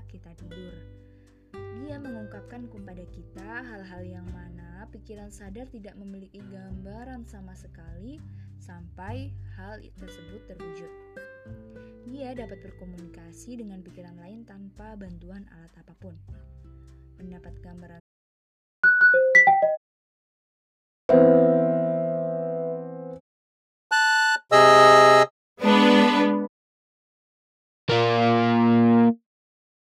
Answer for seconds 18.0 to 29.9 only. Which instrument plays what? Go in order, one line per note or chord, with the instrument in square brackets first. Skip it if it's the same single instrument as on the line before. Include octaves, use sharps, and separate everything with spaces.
[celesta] F#6
F#6
C5
B6
G5
D#5
[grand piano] E3 B3 C4 [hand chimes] B4 E5
[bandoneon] A5 F#6
C3 G#4 D#5 E6
[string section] G#3 B3 D4 B4
[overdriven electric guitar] A#3 F4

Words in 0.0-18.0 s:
kita tidur. Dia mengungkapkan kepada kita hal-hal yang mana pikiran sadar tidak memiliki gambaran sama sekali sampai hal tersebut terwujud. Dia dapat berkomunikasi dengan pikiran lain tanpa bantuan alat apa pun. Mendapat gambaran